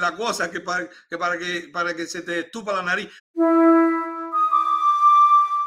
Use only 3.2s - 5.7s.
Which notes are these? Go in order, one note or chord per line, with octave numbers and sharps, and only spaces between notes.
E4
D#6
D6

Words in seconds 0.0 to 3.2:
la cosa que para que, para que, para que se te estupa la nariz.